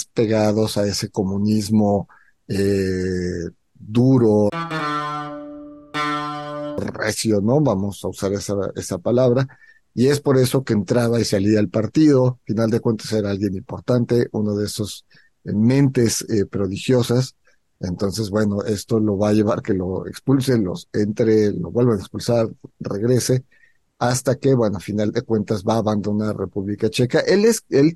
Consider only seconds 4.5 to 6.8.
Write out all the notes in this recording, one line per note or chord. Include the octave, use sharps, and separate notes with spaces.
E3
D#3
D3
D3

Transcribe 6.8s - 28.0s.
recio, ¿no? Vamos a usar esa, esa palabra. Y es por eso que entraba y salía al partido. Final de cuentas era alguien importante, uno de esos mentes eh, prodigiosas. Entonces, bueno, esto lo va a llevar que lo expulsen, los entre, lo vuelvan a expulsar, regrese, hasta que, bueno, a final de cuentas va a abandonar República Checa. Él es, él